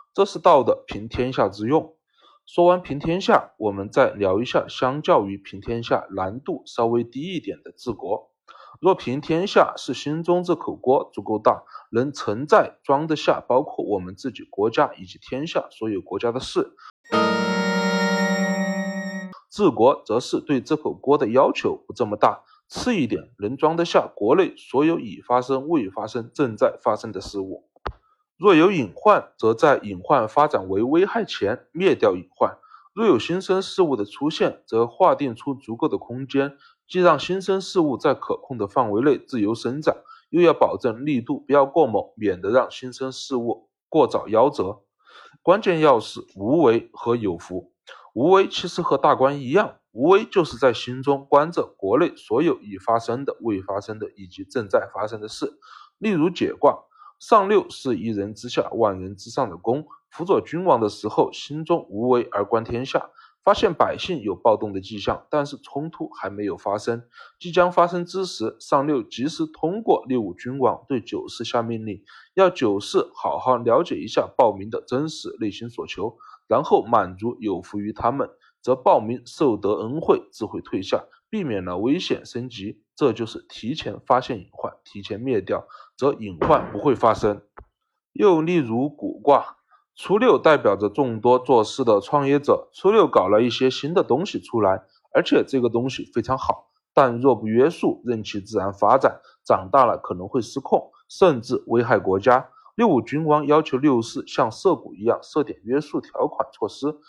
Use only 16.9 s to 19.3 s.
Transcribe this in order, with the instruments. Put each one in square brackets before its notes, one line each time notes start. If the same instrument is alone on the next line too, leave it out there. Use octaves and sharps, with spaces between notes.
[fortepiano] A2 A4 D#5 [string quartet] F#3 A#6 [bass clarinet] G3 [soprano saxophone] A#4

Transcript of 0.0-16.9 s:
这是道的平天下之用。说完平天下，我们再聊一下，相较于平天下难度稍微低一点的治国。若平天下是心中这口锅足够大，能承载装得下包括我们自己国家以及天下所有国家的事，